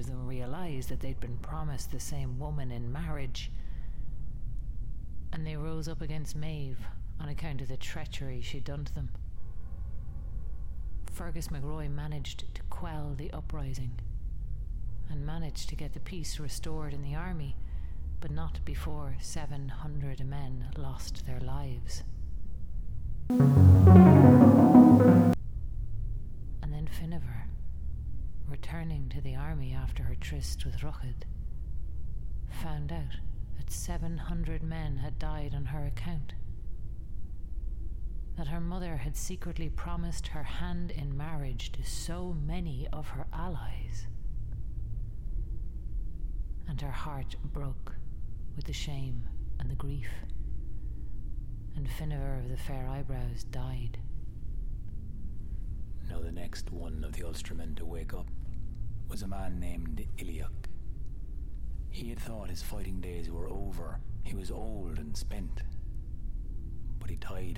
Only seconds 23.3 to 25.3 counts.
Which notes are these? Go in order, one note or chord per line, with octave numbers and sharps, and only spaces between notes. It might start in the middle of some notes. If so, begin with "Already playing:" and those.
Already playing: B3
C#3
F#2
F#2
F#3 F#4
F4
C#3 D#4
C#4
G#2 B3
F3 A#3 C#4
F3 B3 D#4
G#2 B3 D#4
G#2
B3
F3